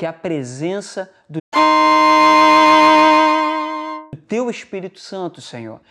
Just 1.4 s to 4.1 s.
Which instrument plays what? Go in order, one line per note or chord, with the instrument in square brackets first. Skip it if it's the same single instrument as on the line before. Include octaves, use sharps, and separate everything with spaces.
[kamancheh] D#4 C6